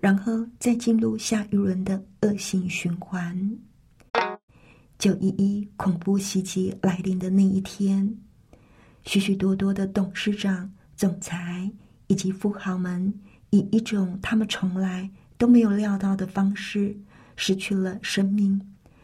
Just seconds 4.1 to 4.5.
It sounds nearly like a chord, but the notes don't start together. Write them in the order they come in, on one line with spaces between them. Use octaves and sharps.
A#3 F#3 G#3